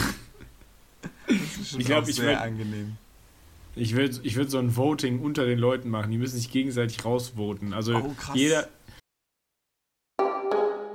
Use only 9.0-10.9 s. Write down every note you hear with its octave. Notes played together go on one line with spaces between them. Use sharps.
G4
G#3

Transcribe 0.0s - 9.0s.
Das ist schon Ich glaub, auch ich sehr würd- angenehm. Ich würde ich würd so ein Voting unter den Leuten machen. Die müssen sich gegenseitig rausvoten. Also Oh, krass. jeder,